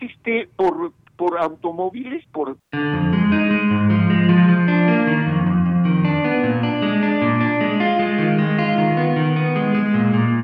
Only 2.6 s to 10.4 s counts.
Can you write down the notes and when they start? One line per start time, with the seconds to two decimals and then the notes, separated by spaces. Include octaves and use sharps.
2.73 D3
2.93 F2
3.13 G#3
3.32 D#4
3.51 G#3
3.71 G#2
3.90 F3
4.10 G#3
4.29 F3
4.49 F3
4.68 D4
4.88 A#3
5.07 D#3
5.27 F2
5.46 F2
5.66 F2
5.85 D#3
6.05 D4
6.24 B3
6.43 A#2
6.63 D4
6.82 G#3
7.03 D4
7.21 A#2
7.41 D4
7.61 G#3
7.80 F4
7.99 G#3
8.19 D#3
8.39 G#3
8.59 F4
8.78 D#3
8.97 B3
9.16 D#3
9.36 B3
9.56 G#3
9.75 G#3
9.94 A#2
10.14 A#2